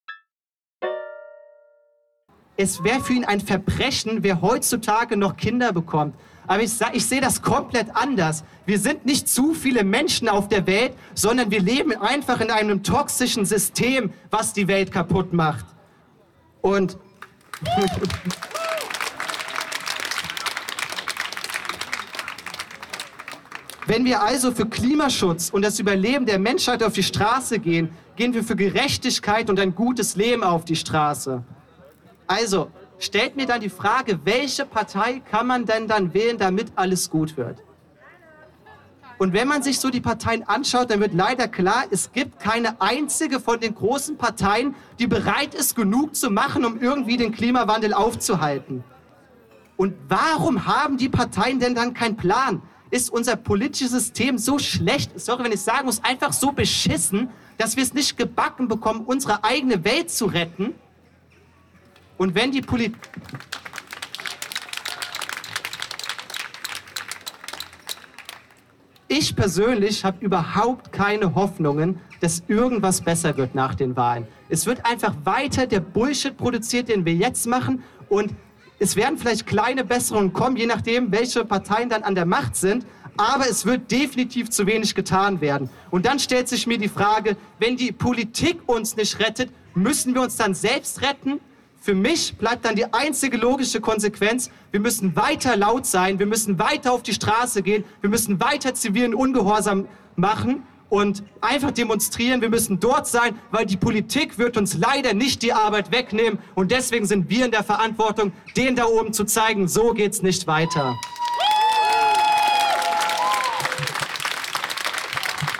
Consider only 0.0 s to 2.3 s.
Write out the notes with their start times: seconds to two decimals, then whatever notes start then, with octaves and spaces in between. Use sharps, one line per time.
0.08 E6 G#6 A6
0.82 F#4 A#4 C5 D5 D#5